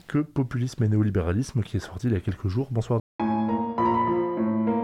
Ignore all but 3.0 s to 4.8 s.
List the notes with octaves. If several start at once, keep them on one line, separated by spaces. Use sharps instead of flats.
A2 G#5
A#3 A#5
A#1 B5
A#5
B5
F3
A2
A#3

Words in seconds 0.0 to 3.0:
que Populisme et néolibéralisme qui est sorti il y a quelques jours. Bonsoir